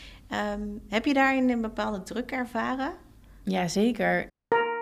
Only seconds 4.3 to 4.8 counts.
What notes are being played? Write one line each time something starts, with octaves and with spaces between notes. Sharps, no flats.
A#4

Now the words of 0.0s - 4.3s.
Ehm, heb je daarin een bepaalde druk ervaren? Ja, zeker.